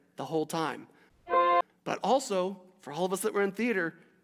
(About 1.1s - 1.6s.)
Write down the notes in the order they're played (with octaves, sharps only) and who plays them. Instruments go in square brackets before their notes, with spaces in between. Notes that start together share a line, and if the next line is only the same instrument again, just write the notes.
[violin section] F4 [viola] C5